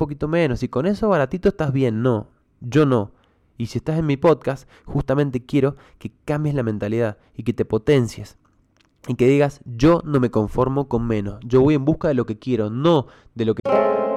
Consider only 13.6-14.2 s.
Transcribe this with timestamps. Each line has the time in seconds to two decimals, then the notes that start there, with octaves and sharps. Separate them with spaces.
13.65 C#4
13.69 C4
13.72 G#3
13.75 A3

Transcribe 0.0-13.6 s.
poquito menos. Y con eso baratito estás bien. No, yo no. Y si estás en mi podcast, justamente quiero que cambies la mentalidad y que te potencies. Y que digas, yo no me conformo con menos. Yo voy en busca de lo que quiero, no de lo que